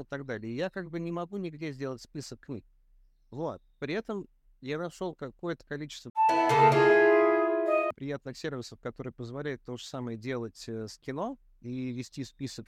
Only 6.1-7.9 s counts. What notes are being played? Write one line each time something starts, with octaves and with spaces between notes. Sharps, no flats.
A5
B3 E4
C#3 A#3 A4
E4 F4 G#4
D#5